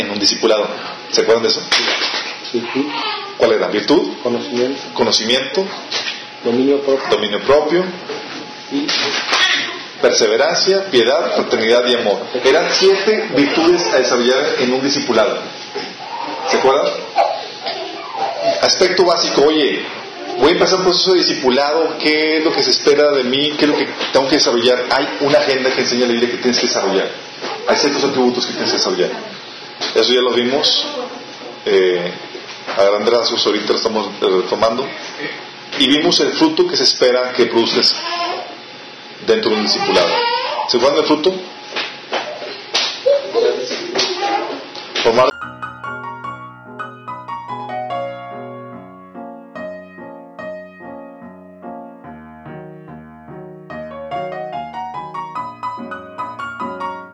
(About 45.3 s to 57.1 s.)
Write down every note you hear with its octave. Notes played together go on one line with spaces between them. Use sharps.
F6
B1 D#6 F#6
D#6 F#6
B2 G#3 C#6 F6
A#5 C#6
B1 C#6 F6
B2 G#3
D#6 F#6
B1 B5 D#6
A#5 C#6
B2 G#3 G#5 B5
G#5
D#5 F#5
B1 C#5 F5
B2 G#3
F#2
F3 A#3 C#4
F#2 D#5
F3 A#3 C#4
F#2 D#5
F3 A#3 C#4
F#2
F3 A#3 C#4
D#2
D#3 F#3
D#2
D#3 F#3
D#2 D#5
C#5
D#3 F#3 C#5 F5
D#5 F#5
D#2 F5 G#5
F#5 A#5
D#3 F#3 G#5 B5
A#5 C#6
A#1 B5 D#6
B5 D#6
G#2 F#3 C#4
D#6 F#6
A#1 B5 D#6
C#6 F6
G#2 F#3 C#4 B5 D#6
A#5 C#6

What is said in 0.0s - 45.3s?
en un discipulado. ¿Se acuerdan de eso? Virtud, ¿Cuál era? Virtud, conocimiento, conocimiento, dominio propio dominio propio, y perseverancia, piedad, fraternidad y amor. Eran siete virtudes a desarrollar en un discipulado. ¿Se acuerdan? Aspecto básico, oye, voy a empezar un proceso de discipulado, ¿qué es lo que se espera de mí? ¿Qué es lo que tengo que desarrollar? Hay una agenda que enseña la Biblia que tienes que desarrollar. Hay ciertos atributos que tienes que desarrollar. Eso ya lo vimos eh, a grandes rasgos, ahorita lo estamos eh, retomando. Y vimos el fruto que se espera que produzcas dentro de un discipulado. ¿Se acuerdan del fruto? Formar